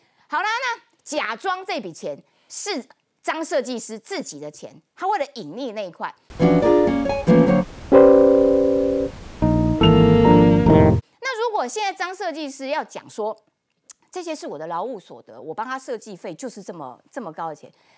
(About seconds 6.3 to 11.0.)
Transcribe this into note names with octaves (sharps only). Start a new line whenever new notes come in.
E3 F3 C#4 D4 F#4
D4 F4 G4 G#4 A#4 D5
A#3 C#4
C#5 G#5
D3 E3 F3 A3 A#3 C#4
D3 F#3 A#3 C4 C5 C#5
C#4 G4 B4 C5 D5
A#1 D#4
G#1 E3 A#3 A4 F7
F3 D4 A#5
E1 F2 A2 C3 D#3 A#5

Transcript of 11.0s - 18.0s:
那如果现在张设计师要讲说，这些是我的劳务所得，我帮他设计费就是这么这么高的钱，